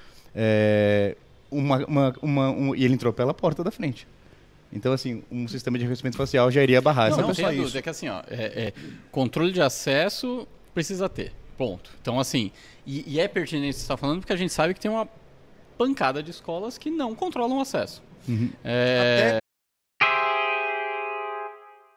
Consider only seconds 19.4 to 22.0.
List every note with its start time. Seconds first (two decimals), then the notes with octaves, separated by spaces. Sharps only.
20.01 G4 G#4 C5 E5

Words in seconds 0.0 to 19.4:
É, uma, uma, uma- um- e ele entrou pela porta da frente. Então, assim, um sistema de reconhecimento facial já iria barrar Não, essa não não tem só a dúvida, isso. é que assim, ó, é, é, controle de acesso precisa ter, ponto. Então, assim, e, e é pertinente você estar falando porque a gente sabe que tem uma pancada de escolas que não controlam o acesso. É,